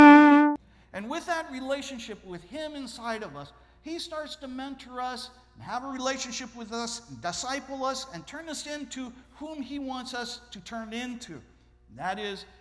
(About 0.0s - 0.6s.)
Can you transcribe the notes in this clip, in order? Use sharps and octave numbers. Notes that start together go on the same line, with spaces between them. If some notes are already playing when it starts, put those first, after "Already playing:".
Already playing: D4